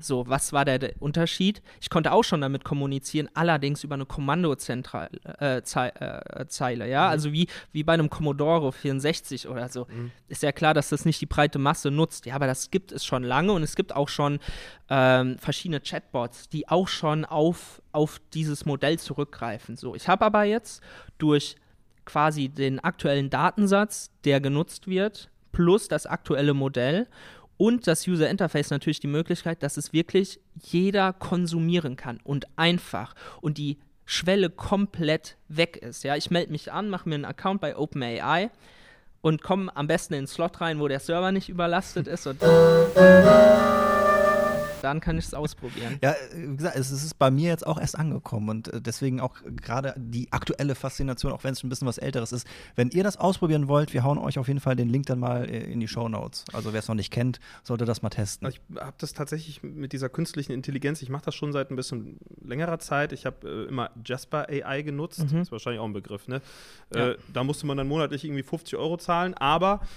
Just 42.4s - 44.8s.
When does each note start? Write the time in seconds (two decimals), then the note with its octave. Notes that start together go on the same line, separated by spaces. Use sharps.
42.42 G2 E3 B4
42.96 F#2 F3 C#5
43.22 D#2 G#2 D#3 D#5
43.56 D5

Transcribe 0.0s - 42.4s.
So, was war der, Unterschied? Ich konnte auch schon damit kommunizieren, allerdings über eine Kommandozeile, äh, äh, Zeile, ja, mhm. also wie, wie bei einem Commodore 64 oder so. Mhm. Ist ja klar, dass das nicht die breite Masse nutzt. Ja, aber das gibt es schon lange und es gibt auch schon ähm, verschiedene Chatbots, die auch schon auf, auf dieses Modell zurückgreifen. So, ich habe aber jetzt durch quasi den aktuellen Datensatz, der genutzt wird, plus das aktuelle Modell und das User Interface natürlich die Möglichkeit, dass es wirklich jeder konsumieren kann und einfach und die Schwelle komplett weg ist. Ja, ich melde mich an, mache mir einen Account bei OpenAI und komme am besten in den Slot rein, wo der Server nicht überlastet ist und